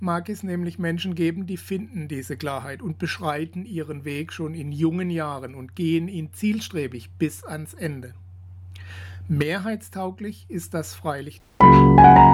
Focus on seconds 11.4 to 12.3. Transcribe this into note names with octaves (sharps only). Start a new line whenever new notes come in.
C#2 C#3 F#3 A#3 B5
G#5
F#5
A#5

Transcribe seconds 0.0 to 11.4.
mag es nämlich Menschen geben, die finden diese Klarheit und beschreiten ihren Weg schon in jungen Jahren und gehen ihn zielstrebig bis ans Ende. Mehrheitstauglich ist das freilich